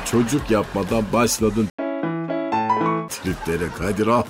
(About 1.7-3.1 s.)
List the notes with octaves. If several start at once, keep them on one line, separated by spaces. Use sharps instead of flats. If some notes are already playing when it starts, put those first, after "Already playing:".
C#4 E4
E3
C#4 E4
A2 A5
B5
E3 A3
C#6